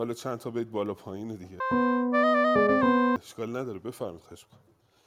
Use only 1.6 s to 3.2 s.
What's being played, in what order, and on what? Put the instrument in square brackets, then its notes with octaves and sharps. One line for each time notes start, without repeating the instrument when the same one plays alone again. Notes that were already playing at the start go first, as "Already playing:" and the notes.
Already playing: [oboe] C5
[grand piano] B3
[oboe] D5
D#5
D5
D#5
[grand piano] G#3 [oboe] D5
[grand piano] C4 [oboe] D5
[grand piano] B3 [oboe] C5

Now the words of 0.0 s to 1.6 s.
حالا چند تا بیت بالا پایینه دیگه.